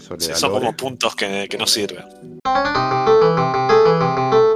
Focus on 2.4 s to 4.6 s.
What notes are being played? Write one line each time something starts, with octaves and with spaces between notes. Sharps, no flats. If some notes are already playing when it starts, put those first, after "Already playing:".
C4
C#4
D4
C3 D#4
C3
A3
E3
C3
C3
A3 G#4
E3
C3
C3
A3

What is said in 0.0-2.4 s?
Eso le Sí, da son lore. como puntos que, que no sirven.